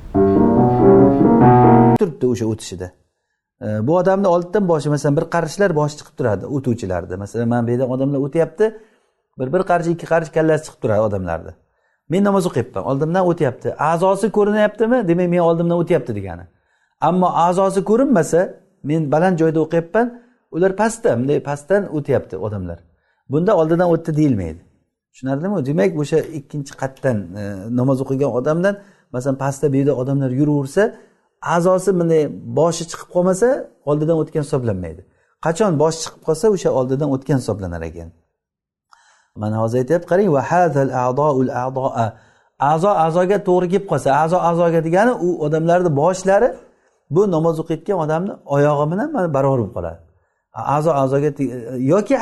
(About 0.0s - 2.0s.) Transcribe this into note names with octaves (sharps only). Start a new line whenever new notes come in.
G2
E3 A#3 D4
B2
G3 C#4 E4
C#3
E3 A#3
B2
A#3 E4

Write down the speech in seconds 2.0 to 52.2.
turibdi o'sha o'tishida. Bu odamni oldidan boshi masalan bir qarishlar boshi chiqib turadi o'tuvchilarni masalan mana bu yerdan odamlar o'tyapti bir bir qarich ikki qarich kallasi chiqib turadi odamlarni men namoz o'qiyapman oldimdan o'tyapti. A'zosi ko'rinyaptimi? Demak men oldimdan o'tyapti degani. Ammo a'zosi ko'rinmasa men baland joyda o'qiyapman ular pastda bunday pastdan o'tyapti odamlar. Bunda oldidan o'tdi deyilmaydi. Tushunarlimi? Demak o'sha ikkinchi qatdan e, namoz o'qigan odamdan masalan pastda bu yerda odamlar yuraversa a'zosi bunday boshi chiqib qolmasa oldidan o'tgan hisoblanmaydi. Qachon boshi chiqib qolsa o'sha oldidan o'tgan hisoblanar ekan. Mana hozir aytyapti qarang a'zo a'zoga to'g'ri kelib qolsa a'zo a'zoga degani u odamlarni boshlari bu namoz o'qiyotgan odamni oyog'i bilan mana barobar bo'lib qoladi. A'zo a'zoga yoki